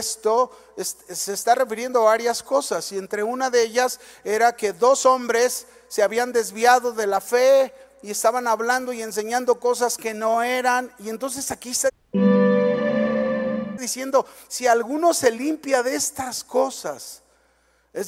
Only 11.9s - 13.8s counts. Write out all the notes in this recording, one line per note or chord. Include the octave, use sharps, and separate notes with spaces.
D2 G3 B3 B4 D5
C5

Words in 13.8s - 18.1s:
diciendo, si alguno se limpia de estas cosas, es